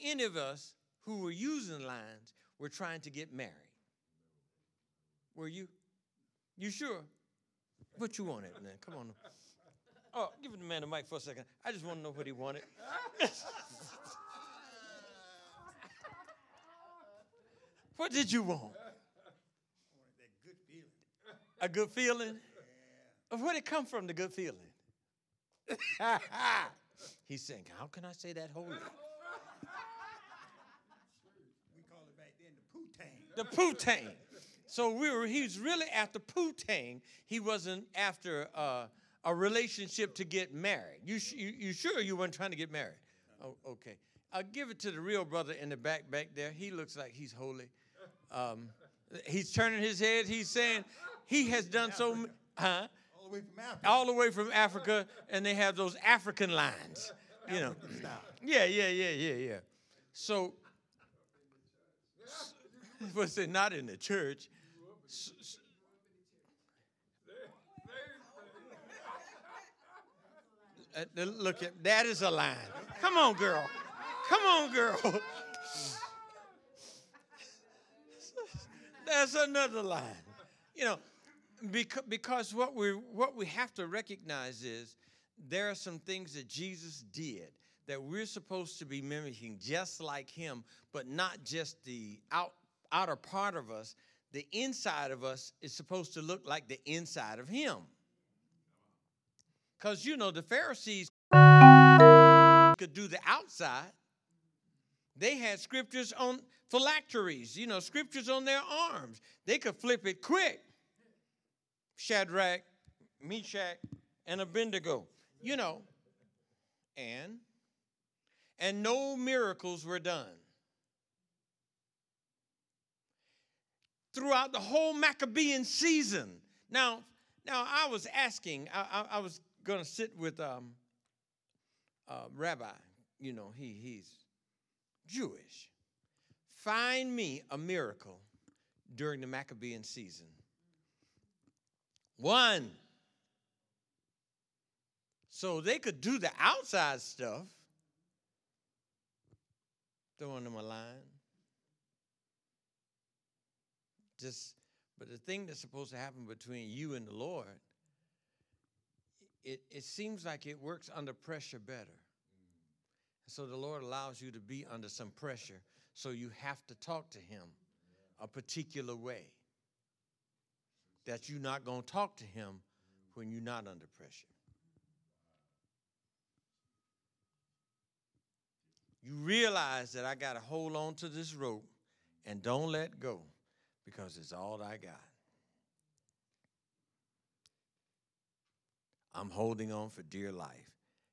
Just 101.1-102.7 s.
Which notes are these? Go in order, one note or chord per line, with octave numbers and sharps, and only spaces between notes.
D3 F#4
C4 G5
E4 A#4 E5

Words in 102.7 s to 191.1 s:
could do the outside. They had scriptures on phylacteries, you know, scriptures on their arms. They could flip it quick. Shadrach, Meshach, and Abednego, you know. And, and no miracles were done. Throughout the whole Maccabean season. Now, now I was asking, I, I, I was going to sit with um, uh, rabbi, you know, he, he's Jewish. Find me a miracle during the Maccabean season. One. So they could do the outside stuff, throwing them a line. Just, but the thing that's supposed to happen between you and the Lord it, it seems like it works under pressure better. So the Lord allows you to be under some pressure, so you have to talk to Him a particular way. That you're not going to talk to Him when you're not under pressure. You realize that I got to hold on to this rope and don't let go because it's all I got. I'm holding on for dear life.